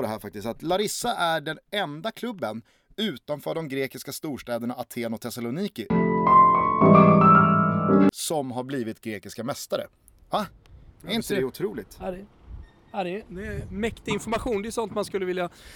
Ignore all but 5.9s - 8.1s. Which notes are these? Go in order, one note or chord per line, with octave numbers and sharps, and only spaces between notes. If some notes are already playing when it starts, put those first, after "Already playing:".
Already playing: D2 C3 F3 A3 B5
C6
C#6
G#2 E3 G3 C4 D#4 C#6
D6
D6
E6
F6
D3 G3 A#3 C#4